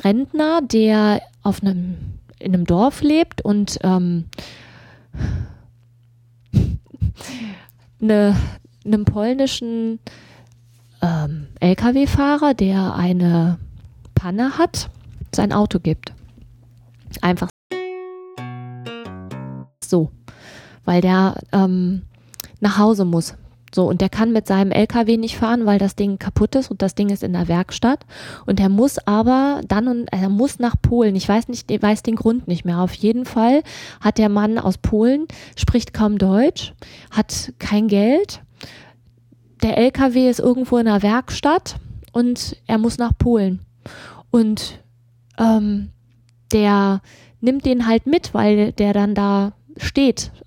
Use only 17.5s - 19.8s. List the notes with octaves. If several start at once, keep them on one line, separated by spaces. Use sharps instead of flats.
F#4
B2
A#3
F#2
C2